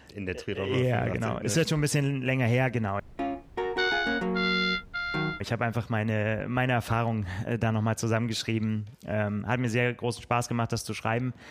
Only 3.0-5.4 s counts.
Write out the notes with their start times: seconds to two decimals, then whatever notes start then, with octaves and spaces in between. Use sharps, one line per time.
3.19 C#4 F4
3.57 F#4 A#4
3.77 F#4 A#4 F#5
3.92 F4 G#4
4.06 A#3 C#4
4.21 F#3 A#3
4.35 F5
4.94 F5
5.14 D#3 F#3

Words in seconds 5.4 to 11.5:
Ich habe einfach meine, meine Erfahrung äh, da nochmal zusammengeschrieben. Ähm, hat mir sehr großen Spaß gemacht, das zu schreiben,